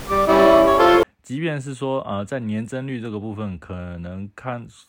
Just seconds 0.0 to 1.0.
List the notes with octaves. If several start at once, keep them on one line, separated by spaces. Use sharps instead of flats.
G3 D6
G3 C#4 E4
C#5
F4 A4 C5